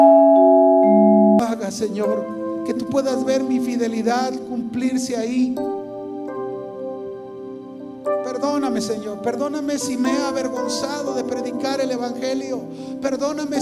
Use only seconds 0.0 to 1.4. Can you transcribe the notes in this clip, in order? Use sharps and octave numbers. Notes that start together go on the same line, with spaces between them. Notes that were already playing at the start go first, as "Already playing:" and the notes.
Already playing: C#4 E5 G#5
F#4
G#3